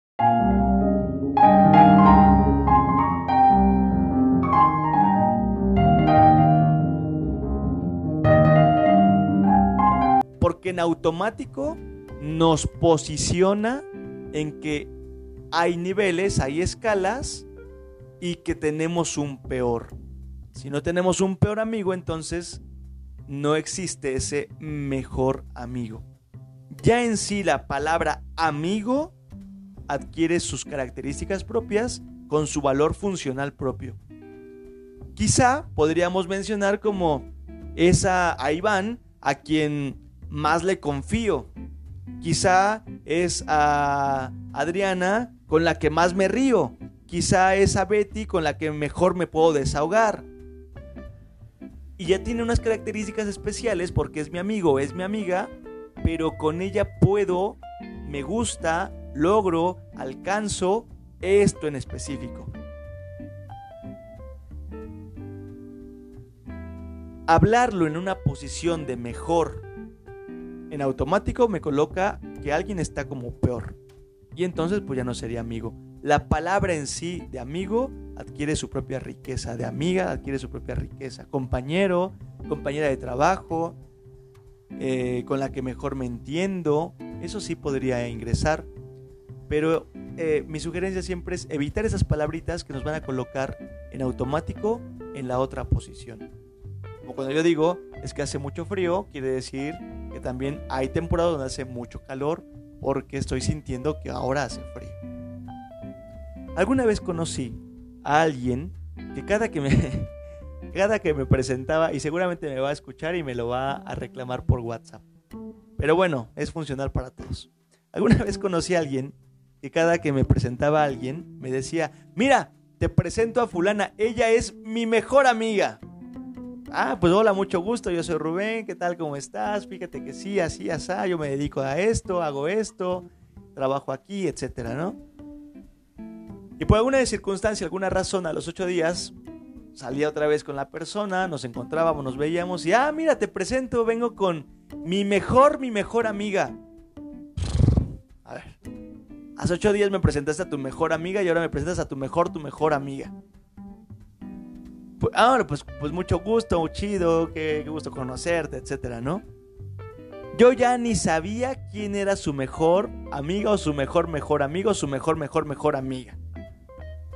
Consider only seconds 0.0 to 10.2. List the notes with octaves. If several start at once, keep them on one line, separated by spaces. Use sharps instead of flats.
A#2 F5 G#5
C2
F5
C2
C#3 D#5
F2
C#3
G#5
G2 D#5 G5
D#3
F5 G#5
G2
C6
C#2 G5 A#5
C#2
C#3
F2 G#5 C6
F2 C6
A#5 C#6
F2
C3 G5 A#5
C2
C3
F2
C3
F2
C#6
D#3 G#5 C6
D#3
A#5
G2 G#5
G5 A#5
A#2 D#5 G5
C2
C2
D#2 F5
D#3 F5
D#5 G5
D#2
D#3 F5
D#3
F2
D#3
C#2
C#2
F2
F2
D#3
D#2 D#5
D#3 D#5
F5
D#3
D#5
G2 F5
D#3
G2
G5
C2 F5 G#5
C3
G#5 C6
C3 F5
G5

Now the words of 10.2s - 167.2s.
porque en automático nos posiciona en que hay niveles, hay escalas y que tenemos un peor. Si no tenemos un peor amigo, entonces no existe ese mejor amigo. Ya en sí la palabra amigo adquiere sus características propias con su valor funcional propio. Quizá podríamos mencionar como esa a Iván a quien más le confío, Quizá es a Adriana con la que más me río. Quizá es a Betty con la que mejor me puedo desahogar. Y ya tiene unas características especiales porque es mi amigo, es mi amiga, pero con ella puedo, me gusta, logro, alcanzo esto en específico. Hablarlo en una posición de mejor en automático me coloca que alguien está como peor. Y entonces pues ya no sería amigo. La palabra en sí de amigo adquiere su propia riqueza, de amiga adquiere su propia riqueza, compañero, compañera de trabajo, eh, con la que mejor me entiendo, eso sí podría ingresar. Pero eh, mi sugerencia siempre es evitar esas palabritas que nos van a colocar en automático en la otra posición. Como cuando yo digo es que hace mucho frío, quiere decir que también hay temporadas donde hace mucho calor porque estoy sintiendo que ahora hace frío. Alguna vez conocí a alguien que cada que me cada que me presentaba y seguramente me va a escuchar y me lo va a reclamar por WhatsApp. Pero bueno, es funcional para todos. Alguna vez conocí a alguien que cada que me presentaba a alguien me decía, "Mira, te presento a fulana, ella es mi mejor amiga." Ah, pues hola, mucho gusto, yo soy Rubén, ¿qué tal? ¿Cómo estás? Fíjate que sí, así, así, yo me dedico a esto, hago esto, trabajo aquí, etcétera, ¿no? Y por alguna circunstancia, alguna razón, a los ocho días salía otra vez con la persona, nos encontrábamos, nos veíamos y, ah, mira, te presento, vengo con mi mejor, mi mejor amiga. A ver, hace ocho días me presentaste a tu mejor amiga y ahora me presentas a tu mejor, tu mejor amiga. Ah, pues, pues mucho gusto, chido, qué, qué gusto conocerte, etcétera, ¿no? Yo ya ni sabía quién era su mejor amiga o su mejor mejor amigo, su mejor mejor mejor amiga.